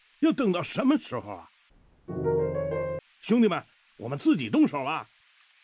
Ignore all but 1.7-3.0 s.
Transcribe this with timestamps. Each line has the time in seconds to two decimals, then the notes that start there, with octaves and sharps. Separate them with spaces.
2.08 F2 C3 D#3 F#4
2.24 A#4
2.39 C5
2.55 C#5
2.71 C5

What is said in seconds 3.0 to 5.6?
兄弟们，我们自己动手吧！